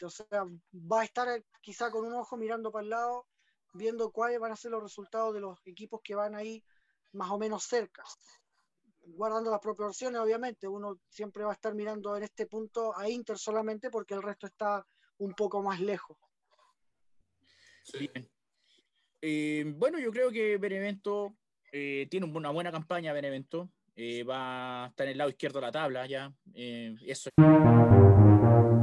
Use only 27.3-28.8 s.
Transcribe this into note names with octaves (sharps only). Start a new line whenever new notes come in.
D#3
A#2
G2
G#2
A#2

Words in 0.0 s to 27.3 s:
o sea, va a estar quizá con un ojo mirando para el lado, viendo cuáles van a ser los resultados de los equipos que van ahí más o menos cerca. Guardando las proporciones, obviamente, uno siempre va a estar mirando en este punto a Inter solamente porque el resto está un poco más lejos. Bien. Eh, bueno, yo creo que Benevento eh, tiene una buena campaña, Benevento. Eh, va a estar en el lado izquierdo de la tabla ya. eso